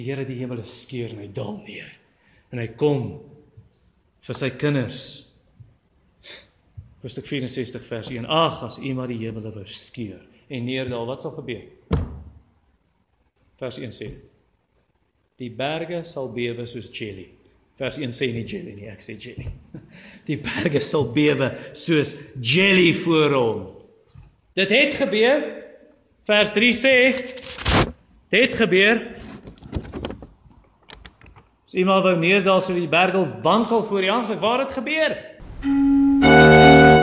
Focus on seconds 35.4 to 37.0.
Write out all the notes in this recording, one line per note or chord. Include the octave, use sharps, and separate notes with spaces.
C#4
D#2 F#5
C#4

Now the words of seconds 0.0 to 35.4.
die Here die hemel skeur en hy daal neer en hy kom vir sy kinders. Hoofstuk 64 vers 1. Ag, as U maar die hemel wou skeur en neerdaal, wat sal gebeur? Vers 1 sê: Die berge sal bewe soos jelly. Vers 1 sê nie jelly nie, ek sê jelly. Die berge sal bewe soos jelly voor hom. Dit het gebeur. Vers 3 sê dit het gebeur. As iemand wou neerdal so die berg wankel voor die aangesig, waar het gebeur?